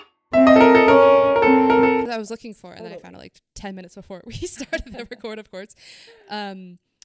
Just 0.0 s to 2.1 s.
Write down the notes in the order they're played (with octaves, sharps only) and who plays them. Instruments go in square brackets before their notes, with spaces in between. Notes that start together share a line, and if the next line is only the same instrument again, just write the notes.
[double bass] C4 [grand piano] E5
[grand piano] D#5
A4
A#4
A4
[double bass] C#4 [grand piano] A#4
[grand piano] A#4
[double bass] C4 [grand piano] A4
[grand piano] A#4
A4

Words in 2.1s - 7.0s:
Well, I was looking for, and then I found it like ten minutes before we started the record, of course. Um,